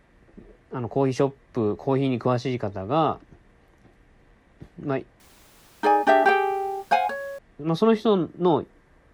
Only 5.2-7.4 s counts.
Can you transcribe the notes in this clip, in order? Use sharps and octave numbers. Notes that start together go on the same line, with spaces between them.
D#4 G#4 D5 G#5
D4 G4 G#4 E5
G4 G#4 G5
C5 F5 F#5 G#5
C#5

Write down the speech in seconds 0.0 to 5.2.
あの、コーヒーショップ、コーヒーに詳しい方が、まあ、